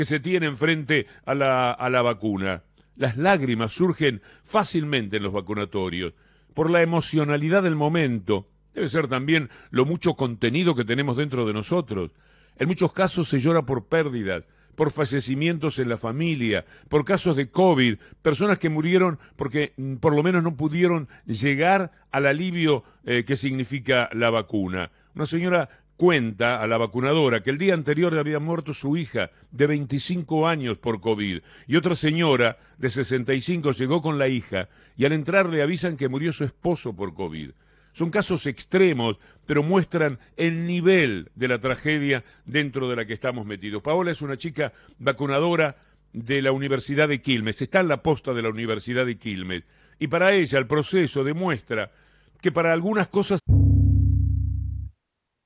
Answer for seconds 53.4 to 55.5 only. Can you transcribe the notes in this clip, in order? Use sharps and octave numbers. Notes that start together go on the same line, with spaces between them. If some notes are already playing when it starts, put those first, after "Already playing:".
C#2 G2 B3 C#4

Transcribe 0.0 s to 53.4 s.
se tienen frente a la, a la vacuna. Las lágrimas surgen fácilmente en los vacunatorios por la emocionalidad del momento. Debe ser también lo mucho contenido que tenemos dentro de nosotros. En muchos casos se llora por pérdidas, por fallecimientos en la familia, por casos de COVID, personas que murieron porque mm, por lo menos no pudieron llegar al alivio eh, que significa la vacuna. Una señora cuenta a la vacunadora que el día anterior había muerto su hija de 25 años por COVID y otra señora de 65 llegó con la hija y al entrar le avisan que murió su esposo por COVID. Son casos extremos, pero muestran el nivel de la tragedia dentro de la que estamos metidos. Paola es una chica vacunadora de la Universidad de Quilmes, está en la posta de la Universidad de Quilmes, y para ella el proceso demuestra que para algunas cosas